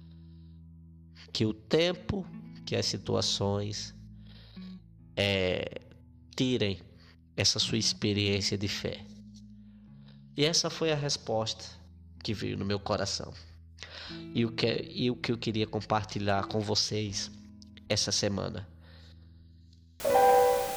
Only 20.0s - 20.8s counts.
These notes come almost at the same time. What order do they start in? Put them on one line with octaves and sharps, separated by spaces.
C#5 B4 G5